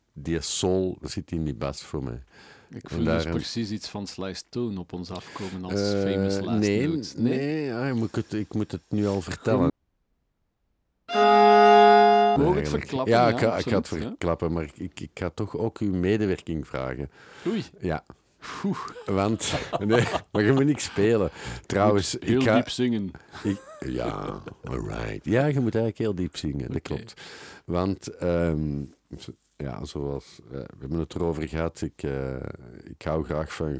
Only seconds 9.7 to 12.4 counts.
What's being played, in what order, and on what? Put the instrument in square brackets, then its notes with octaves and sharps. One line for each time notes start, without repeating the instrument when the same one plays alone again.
[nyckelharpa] G#3 F5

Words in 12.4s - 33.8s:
mag het eigenlijk. verklappen, Ja, ja, ik, ga, ik ga het ja. verklappen, maar ik, ik ga toch ook uw medewerking vragen. Oei, Ja. Want, nee, maar je moet niks spelen. Trouwens, heel ik ga, diep zingen. ik- ja, alright. Ja, je moet eigenlijk heel diep zingen, dat klopt. Want, ehm, ja, zoals, eh, we hebben het erover gehad, ik, eh, ik hou graag van